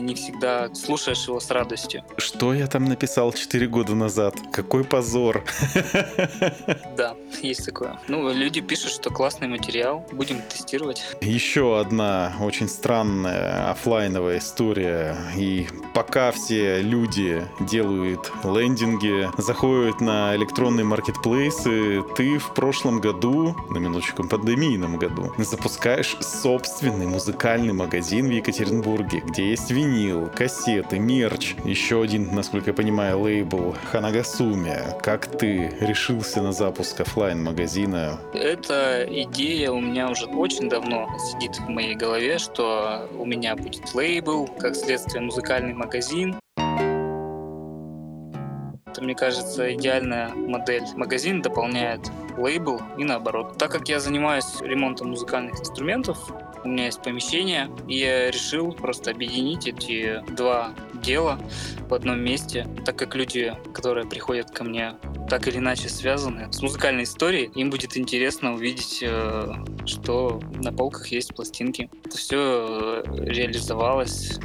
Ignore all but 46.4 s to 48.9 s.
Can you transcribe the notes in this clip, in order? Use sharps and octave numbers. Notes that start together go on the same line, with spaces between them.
D#2 A#5
G4 F5
C#2